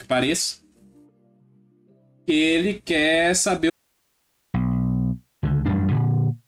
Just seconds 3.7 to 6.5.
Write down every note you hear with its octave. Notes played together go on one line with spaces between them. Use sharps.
B1
C#2 D3
A1 F#2 G3 D4
A#2 D3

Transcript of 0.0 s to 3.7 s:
pareça. Ele quer saber